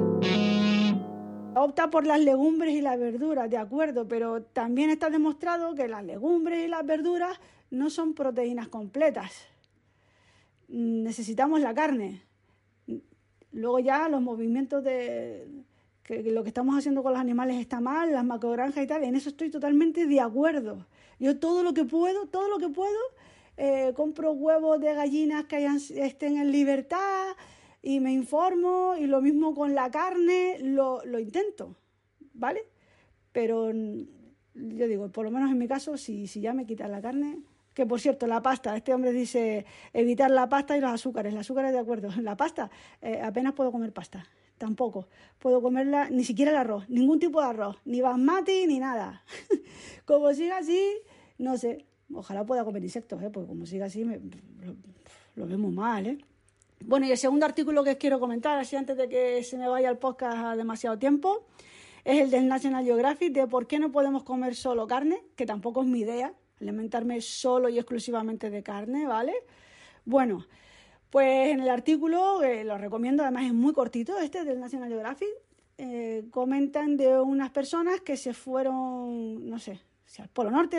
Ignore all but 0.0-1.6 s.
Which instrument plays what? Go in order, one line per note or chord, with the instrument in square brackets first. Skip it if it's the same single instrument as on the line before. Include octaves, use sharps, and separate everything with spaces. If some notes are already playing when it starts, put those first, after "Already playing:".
Already playing: [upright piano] G#2 F3 B3 F#4 A4
[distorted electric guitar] F#3
G#3